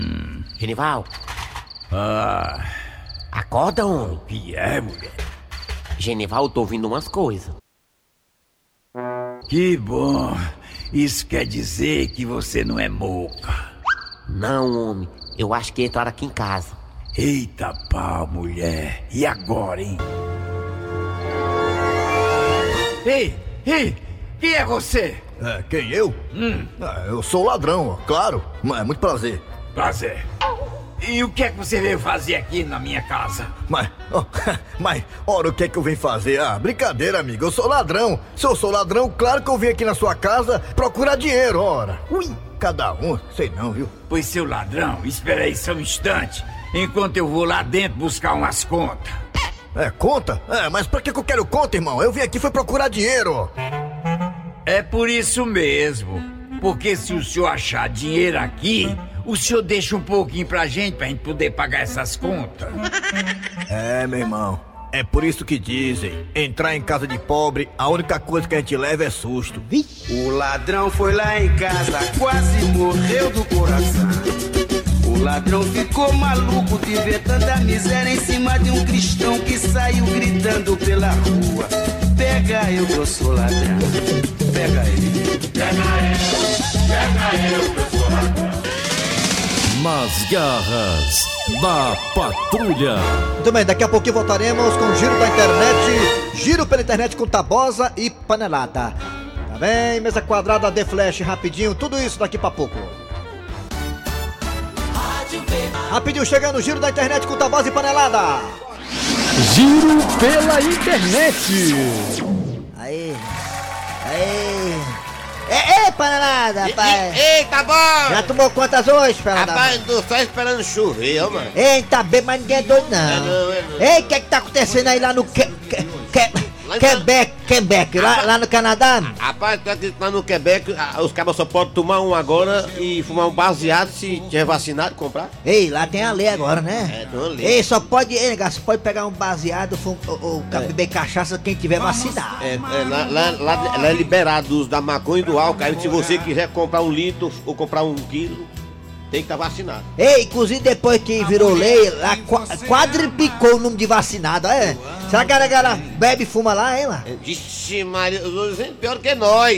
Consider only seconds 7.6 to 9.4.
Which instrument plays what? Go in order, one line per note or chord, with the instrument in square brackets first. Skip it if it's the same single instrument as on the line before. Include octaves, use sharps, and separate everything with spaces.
[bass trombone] B2